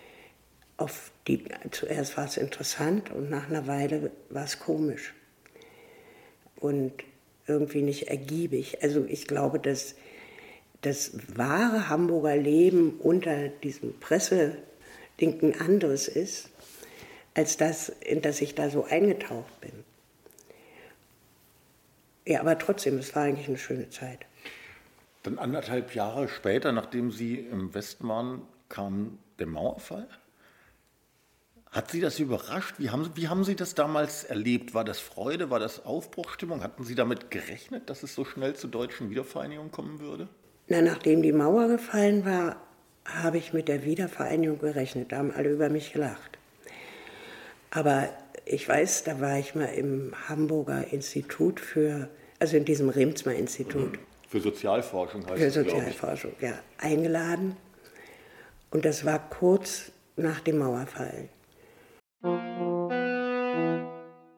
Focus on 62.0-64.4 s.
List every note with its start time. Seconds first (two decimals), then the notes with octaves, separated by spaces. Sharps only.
62.24 F3 A#3
62.57 F3
62.89 B3
63.55 E3